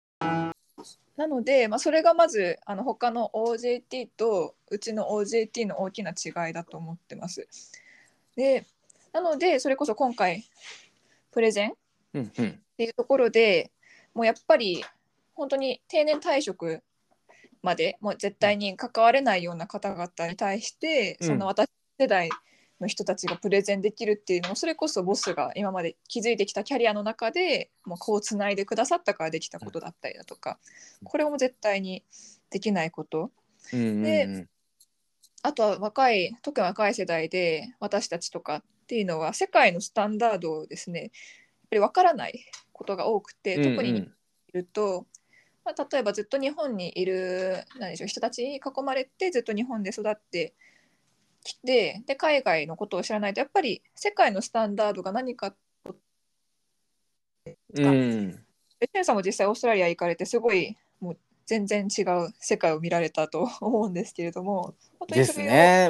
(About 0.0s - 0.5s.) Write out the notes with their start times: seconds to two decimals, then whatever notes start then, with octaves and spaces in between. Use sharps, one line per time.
0.21 E3